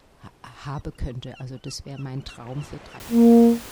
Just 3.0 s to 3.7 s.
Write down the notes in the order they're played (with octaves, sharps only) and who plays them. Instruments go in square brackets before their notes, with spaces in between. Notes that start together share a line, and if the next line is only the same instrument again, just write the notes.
[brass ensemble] A#3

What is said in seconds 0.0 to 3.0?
ha haben könnte. Also das wäre mein Traum für